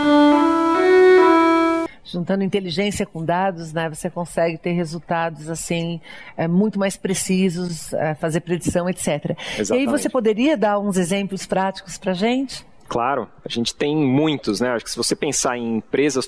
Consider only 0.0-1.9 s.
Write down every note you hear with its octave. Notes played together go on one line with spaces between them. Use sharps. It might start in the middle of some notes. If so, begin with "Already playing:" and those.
Already playing: D4
E4
F#4
E4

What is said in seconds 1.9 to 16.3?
juntando inteligência com dados, né, você consegue ter resultados assim é, muito mais precisos, é, fazer predição, etc. Exatamente. E aí você poderia dar uns exemplos práticos para gente? Claro, a gente tem muitos, né? Acho que se você pensar em empresas